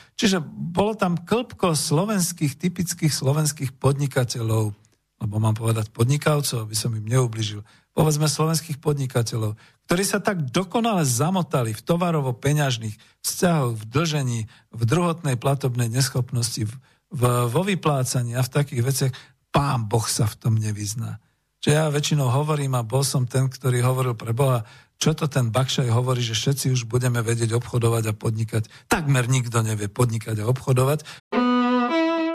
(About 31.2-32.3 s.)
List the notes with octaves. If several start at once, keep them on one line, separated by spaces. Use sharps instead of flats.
B3
E4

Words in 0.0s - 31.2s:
Čiže bolo tam klpko slovenských, typických slovenských podnikateľov, alebo mám povedať podnikavcov, aby som im neubližil, povedzme slovenských podnikateľov, ktorí sa tak dokonale zamotali v tovarovo-peňažných vzťahoch, v dlžení, v druhotnej platobnej neschopnosti, v, vo vyplácaní a v takých veciach, pán Boh sa v tom nevyzná. Že ja väčšinou hovorím a bol som ten, ktorý hovoril pre Boha, čo to ten Bakšaj hovorí, že všetci už budeme vedieť obchodovať a podnikať. Takmer nikto nevie podnikať a obchodovať.